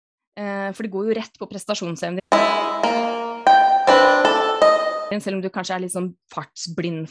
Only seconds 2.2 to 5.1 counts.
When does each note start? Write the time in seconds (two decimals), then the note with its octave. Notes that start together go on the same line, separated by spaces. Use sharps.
2.32 G#3 E4
2.83 A#3
3.47 G5
3.87 C4 D4 B4
4.25 A4
4.62 D#5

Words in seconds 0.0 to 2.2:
Eh, for det går jo rett på prestasjonsevnen